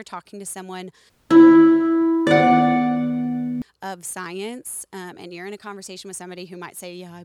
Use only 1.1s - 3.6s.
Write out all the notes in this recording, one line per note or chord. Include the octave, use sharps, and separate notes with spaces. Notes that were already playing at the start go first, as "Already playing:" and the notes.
E4
D#3 B3 D5 F#5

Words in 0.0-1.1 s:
talking to someone